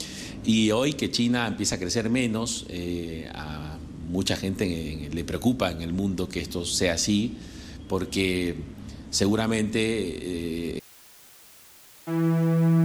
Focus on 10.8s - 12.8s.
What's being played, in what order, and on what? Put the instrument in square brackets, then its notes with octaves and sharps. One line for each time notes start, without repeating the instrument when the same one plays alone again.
[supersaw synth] E3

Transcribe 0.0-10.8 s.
Y hoy que China empieza a crecer menos, eh, a mucha gente le preocupa en el mundo que esto sea así, porque seguramente eh,